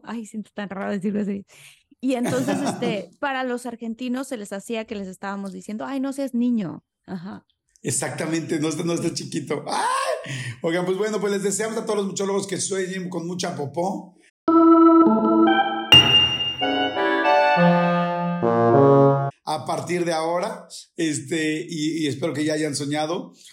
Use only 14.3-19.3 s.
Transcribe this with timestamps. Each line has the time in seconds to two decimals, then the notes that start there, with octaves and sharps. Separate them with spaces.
14.48 E4
15.06 A3
15.25 E4
15.47 G5
15.92 F7
16.61 C2 G#2 C#4 F#5
16.96 A3 C#4 E4 G4 C#5 D5
17.24 D5 F#5 A5
17.57 F3
18.42 A#2
18.73 C#3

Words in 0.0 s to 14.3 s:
Ay, siento tan raro decirlo así. Y entonces, este, para los argentinos se les hacía que les estábamos diciendo, ay, no seas niño. Ajá. Exactamente, no está, no está chiquito. ¡Ay! Oigan, pues bueno, pues les deseamos a todos los muchólogos que sueñen con mucha popó